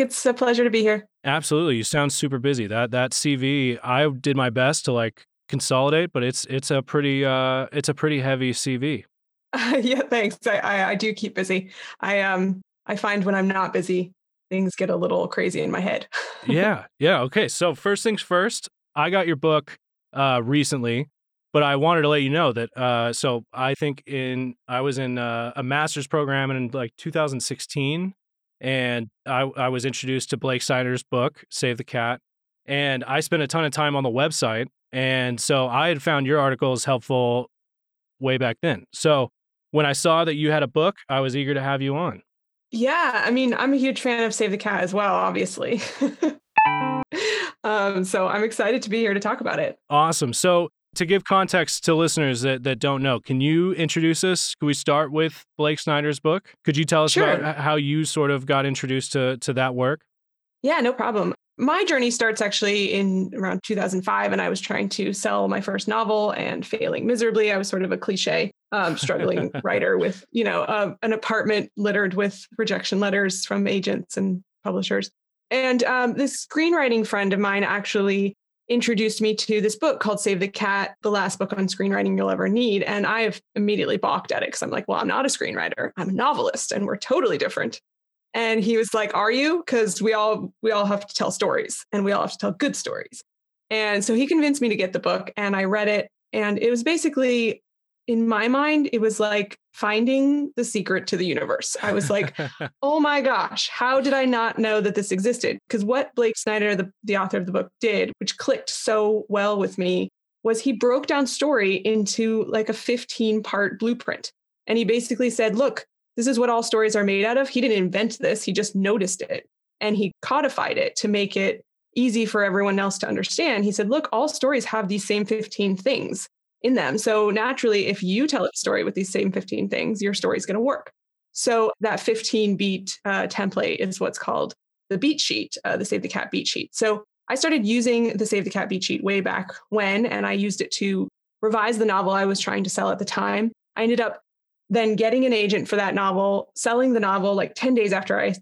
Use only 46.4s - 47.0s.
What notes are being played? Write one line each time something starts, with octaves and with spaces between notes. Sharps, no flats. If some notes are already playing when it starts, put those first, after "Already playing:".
A5
D3 G5 B5
C4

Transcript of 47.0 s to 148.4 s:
um, so I'm excited to be here to talk about it. Awesome. So to give context to listeners that, that don't know, can you introduce us? Could we start with Blake Snyder's book? Could you tell us sure. about how you sort of got introduced to, to that work? Yeah, no problem my journey starts actually in around 2005 and i was trying to sell my first novel and failing miserably i was sort of a cliche um, struggling writer with you know uh, an apartment littered with rejection letters from agents and publishers and um, this screenwriting friend of mine actually introduced me to this book called save the cat the last book on screenwriting you'll ever need and i have immediately balked at it because i'm like well i'm not a screenwriter i'm a novelist and we're totally different and he was like, "Are you? Because we all we all have to tell stories, and we all have to tell good stories." And so he convinced me to get the book, and I read it, and it was basically, in my mind, it was like finding the secret to the universe. I was like, "Oh my gosh, how did I not know that this existed?" Because what Blake Snyder, the the author of the book, did, which clicked so well with me, was he broke down story into like a 15 part blueprint. And he basically said, look, this is what all stories are made out of. He didn't invent this, he just noticed it and he codified it to make it easy for everyone else to understand. He said, Look, all stories have these same 15 things in them. So naturally, if you tell a story with these same 15 things, your story is going to work. So that 15 beat uh, template is what's called the beat sheet, uh, the Save the Cat beat sheet. So I started using the Save the Cat beat sheet way back when, and I used it to revise the novel I was trying to sell at the time. I ended up then getting an agent for that novel, selling the novel like 10 days after I